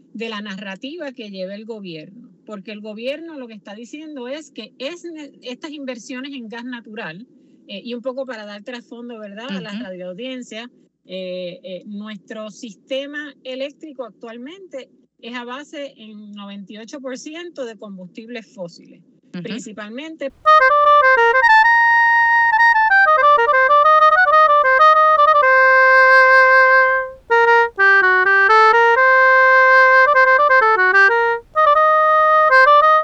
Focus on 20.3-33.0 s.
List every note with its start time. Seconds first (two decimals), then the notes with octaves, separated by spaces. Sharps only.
20.47 D#5
20.60 C5
20.70 D5
20.86 D5
21.02 C5
21.17 A#4
21.34 C5
21.42 A#5
21.49 A5
21.64 A#5
22.52 A5
22.59 A#5
22.75 A5
22.90 G5
23.07 D#5
23.18 C5
23.22 D5
23.38 A#4
23.48 D5
23.53 C5
23.69 D5
23.85 D#5
24.01 D#5
24.11 D#5
24.17 F#5
24.26 D5
24.32 D#5
24.48 D5
24.64 C5
24.80 D#5
24.95 D#5
25.18 D5
25.27 D#5
25.34 D5
25.43 C5
27.31 A#4
27.46 A#4
27.79 G4
28.03 F#4
28.26 G4
28.49 A4
28.73 A#4
28.97 C5
30.07 D5
30.15 C5
30.26 C5
30.39 D5
30.50 C5
30.62 A4
30.77 F#4
30.93 G4
31.09 A#4
31.56 D#5
31.66 D5
31.76 D#5
32.51 C5
32.67 D5
32.82 D#5